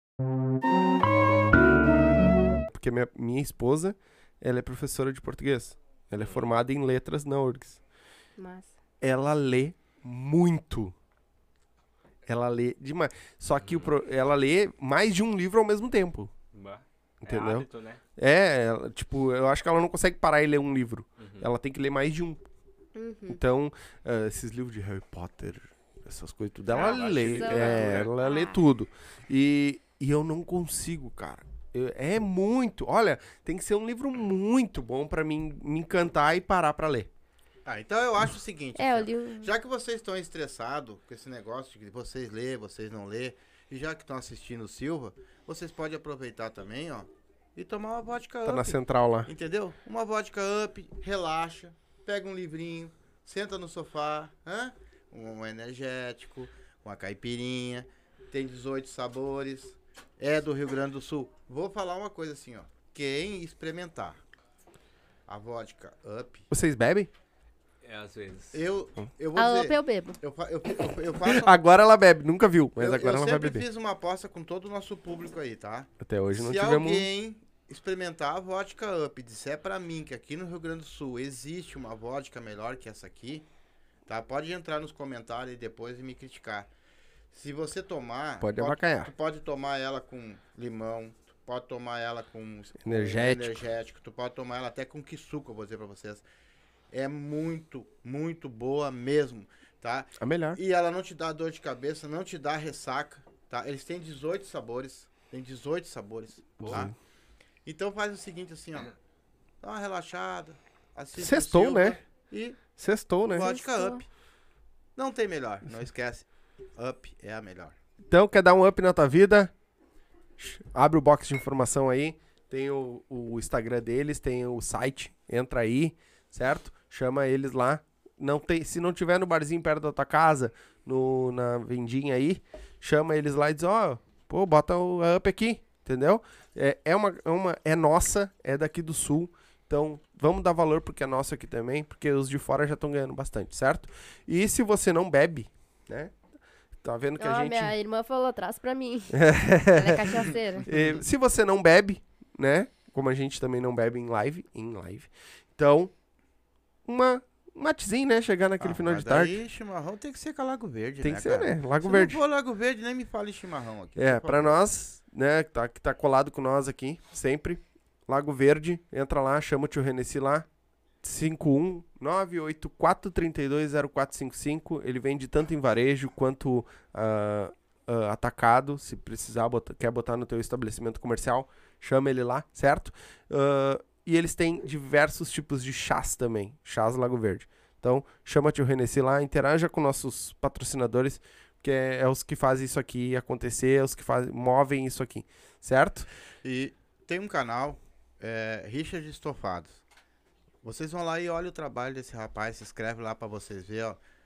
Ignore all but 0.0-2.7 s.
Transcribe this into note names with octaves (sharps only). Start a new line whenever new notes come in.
C3
F#3 C4 A#5
G#2 D#4 C#5 B5 C6
C#2 D3 A#3 C#4 E4 F#4 F6 F#6
D#4 E5
F#3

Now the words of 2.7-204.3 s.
Porque minha, minha esposa, ela é professora de português. Ela é formada em letras na URGS. Mas. Ela lê muito. Ela lê demais. Só que o pro- ela lê mais de um livro ao mesmo tempo. É Entendeu? hábito, né? É, ela- tipo, eu acho que ela não consegue parar e ler um livro. Uhum. Ela tem que ler mais de um. Uhum. Então, ah, esses livros de Harry Potter, essas coisas tudo, ela Ah, eu acho lê. isso É, né? ela lê tudo. E, e eu não consigo, cara. Eu- é muito. Olha, tem que ser um livro muito bom pra mim me encantar e parar pra ler. Ah, então eu acho o seguinte. É, eu assim, li. Já que vocês estão estressados com esse negócio de que vocês lê, vocês não lê, e já que estão assistindo o Silva, vocês podem aproveitar também, ó, e tomar uma vodka Tá up. na central lá. Entendeu? Uma vodka up, relaxa, pega um livrinho, senta no sofá, hã? um energético, uma caipirinha, tem 18 sabores, é do Rio Grande do Sul. Vou falar uma coisa assim, ó. Quem experimentar a vodka up, Vocês bebem? É, às vezes. eu, eu vou A up dizer, eu bebo. eu, fa- eu, eu, eu faço Agora ela bebe, nunca viu, mas eu, agora eu ela vai sempre beber. fiz uma aposta com todo o nosso público aí, tá? Até hoje não Se tivemos. alguém experimentar a vodka up e disser pra mim que aqui no Rio Grande do Sul existe uma vodka melhor que essa aqui, tá? Pode entrar nos comentários aí depois e me criticar. Se você tomar, Pode pode, avacalhar. tu pode tomar ela com limão, tu pode tomar ela com com Energético. energético, tu pode tomar ela até com suco, eu vou dizer pra vocês. É muito, muito boa mesmo, tá? A melhor. E ela não te dá dor de cabeça, não te dá ressaca, tá? Eles têm 18 sabores. Tem 18 sabores, tá? Então faz o seguinte assim, ó. Dá uma relaxada. assiste Sextou, Silva né? E Sextou, né? vodka Sextou. up. Não tem melhor, não esquece. Up é a melhor. Então, quer dar um up na tua vida? Abre o box de informação aí. Tem o, o Instagram deles, tem o site. Entra aí, certo? Chama eles lá. Não tem, se não tiver no barzinho perto da tua casa, no, na vendinha aí, chama eles lá e diz, ó, pô, bota o up aqui, entendeu? É, é, uma, é, uma, é nossa, é daqui do sul. Então, vamos dar valor porque é nosso aqui também, porque os de fora já estão ganhando bastante, certo? E se você não bebe, né? Tá vendo que Ó, a gente. minha irmã falou, traz pra mim. Ela é cachaceira. E, se você não bebe, né? Como a gente também não bebe em live, em live. Então, uma um matezinho, né? Chegar naquele Ah, final de tarde. daí chimarrão tem que ser com a Lago Verde, Tem né, que ser, cara? né? Lago Se Verde. não for Lago Verde, nem me fale chimarrão aqui. É, pra nós, né, que tá, que tá colado com nós aqui, sempre. Lago Verde, entra lá, chama o tio Renessi lá. 51984320455. Ele vende tanto em varejo quanto ah, ah, atacado. Se precisar, bota- quer botar no teu estabelecimento comercial, chama ele lá, certo? Ah, e eles têm diversos tipos de chás também. Chás Lago Verde. Então, chama o Renessi lá, interaja com nossos patrocinadores, que é, é os que fazem isso aqui acontecer, é os que fazem, movem isso aqui, certo? E tem um canal, é, Richard Estofados. Vocês vão lá e olhem o trabalho desse rapaz, se inscreve lá pra vocês verem,